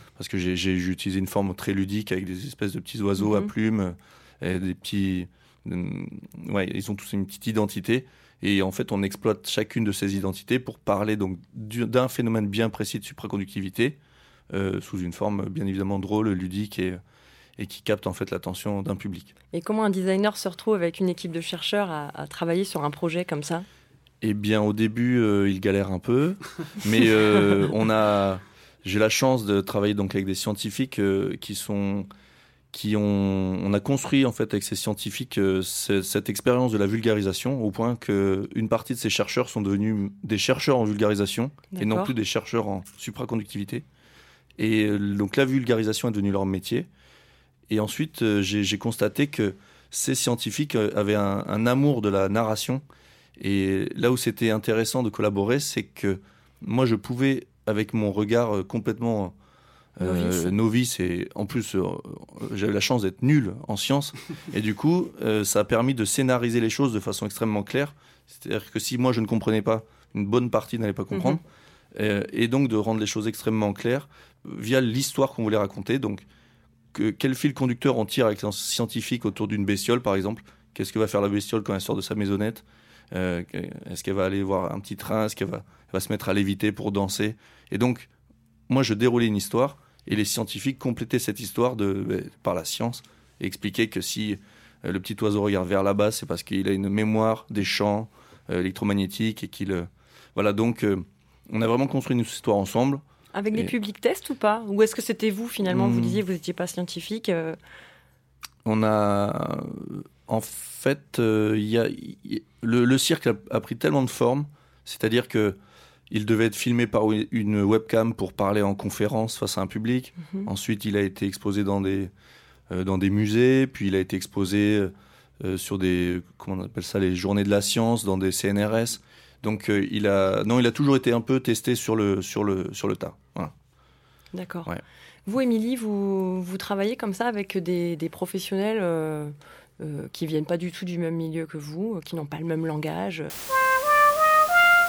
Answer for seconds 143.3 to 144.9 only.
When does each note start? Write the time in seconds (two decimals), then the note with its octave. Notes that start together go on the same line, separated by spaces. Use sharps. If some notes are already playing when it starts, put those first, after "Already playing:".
143.50 C5
143.83 D5
144.16 D#5
144.49 F5